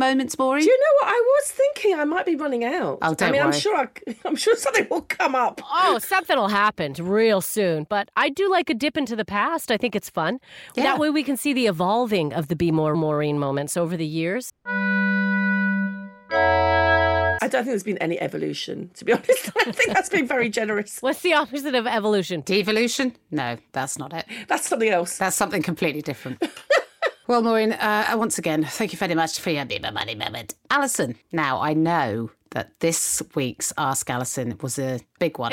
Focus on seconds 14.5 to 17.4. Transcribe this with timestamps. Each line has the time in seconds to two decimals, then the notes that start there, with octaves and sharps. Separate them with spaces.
14.67 G3 B4
16.31 F2 E4 A4 C#5 E5 F#5 A#5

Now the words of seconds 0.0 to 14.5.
moments, Maureen? Do you know what? I was thinking I might be running out. Oh, I don't mean, I'm sure I, I'm sure something will come up. Oh, something will happen real soon. But I do like a dip into the past. I think it's fun. Yeah. That way we can see the evolving of the Be More Maureen moments over the years.